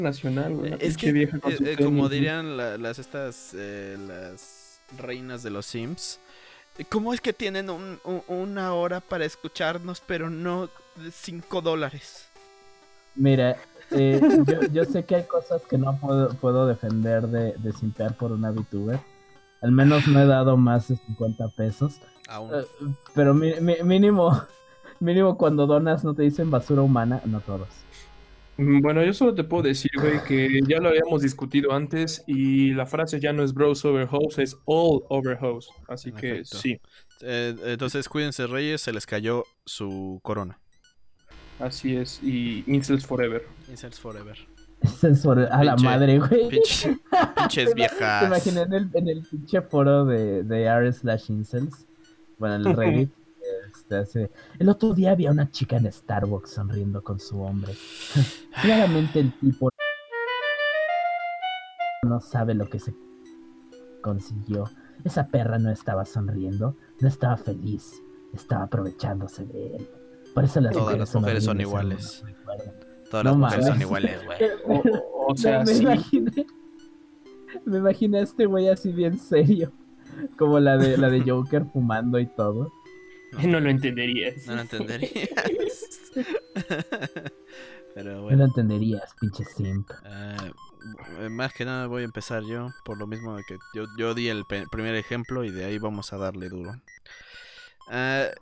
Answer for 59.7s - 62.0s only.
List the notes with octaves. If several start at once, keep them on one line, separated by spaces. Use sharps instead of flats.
D5
A#4
B4
D5
D5
D#5
F5
F5
F5
F#5
F5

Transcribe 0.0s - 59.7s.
nacional, güey. Es que, vieja con eh, su eh, tenis, como dirían la- las estas, eh, las reinas de los Sims, ¿cómo es que tienen un- un- una hora para escucharnos, pero no de 5 dólares? Mira, eh, yo, yo sé que hay cosas que no puedo, puedo defender de, de simpear por una VTuber. Al menos no he dado más de 50 pesos. Aún. Eh, pero mi- mi- mínimo, mínimo cuando donas no te dicen basura humana, no todos. Mm, Bueno, yo solo te puedo decir, güey, que ya lo habíamos discutido antes y la frase ya no es bros over hoes, es all over hoes. Así En que efecto. sí, Eh, entonces, cuídense, Reyes, se les cayó su corona. así es. Y incels forever. Inserts Forever. A la madre, güey. Pinche- pinches Te viejas. imaginé en el, en el pinche foro de, de r slash incels. Bueno, en el Reddit. este, hace- El otro día había una chica en Starbucks sonriendo con su hombre. Claramente el tipo